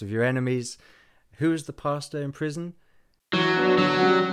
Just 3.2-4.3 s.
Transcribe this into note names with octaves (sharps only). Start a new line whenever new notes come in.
E3 F#3
B3 D4 F#4
D3 F#3
G3 C#4 F#4